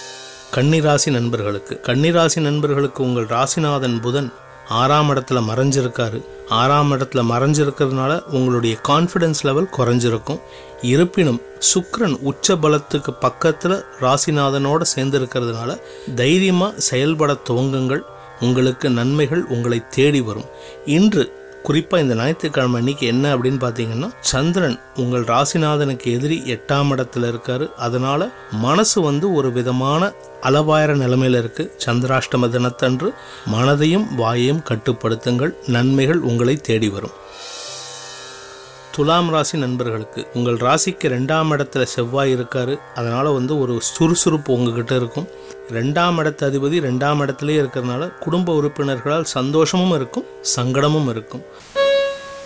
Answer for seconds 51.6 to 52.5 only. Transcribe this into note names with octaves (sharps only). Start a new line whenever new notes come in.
C#5